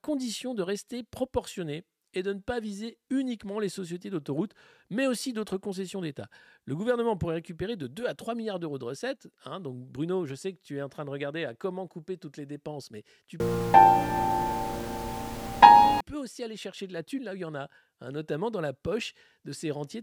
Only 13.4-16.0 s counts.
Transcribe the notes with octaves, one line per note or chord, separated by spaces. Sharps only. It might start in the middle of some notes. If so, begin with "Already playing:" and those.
Already playing: A#2 F3 A#3
G5 A5
G#5 A#5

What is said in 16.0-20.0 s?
peux aussi aller chercher de la thune là où il y en a, hein, notamment dans la poche de ces rentiers